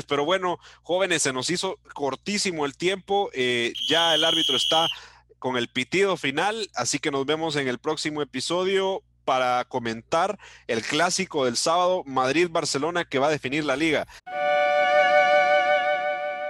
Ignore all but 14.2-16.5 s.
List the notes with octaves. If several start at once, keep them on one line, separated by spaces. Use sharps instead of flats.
D5 F#5